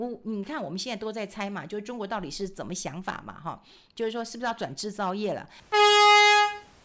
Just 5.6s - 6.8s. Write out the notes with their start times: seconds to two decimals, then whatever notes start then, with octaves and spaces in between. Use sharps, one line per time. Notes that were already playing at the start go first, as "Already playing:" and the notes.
5.73 G#4